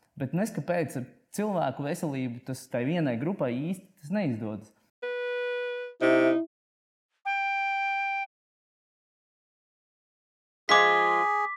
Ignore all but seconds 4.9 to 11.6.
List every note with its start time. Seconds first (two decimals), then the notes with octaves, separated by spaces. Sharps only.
5.03 B4
6.02 C3 D#4 E4
7.25 G5
10.69 F3 G#3 F4 G#4 D6 B6